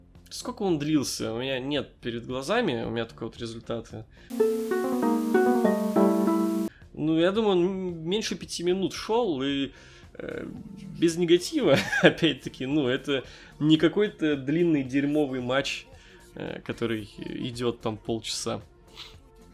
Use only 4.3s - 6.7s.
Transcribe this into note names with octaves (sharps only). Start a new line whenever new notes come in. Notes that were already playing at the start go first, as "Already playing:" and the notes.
Already playing: A#3 C4
A4
F#4
C4
B3
G#3 A#3 D#4
C4 F#4
B3
A#3
G3 A3 D#5
G3 A3 E4
E4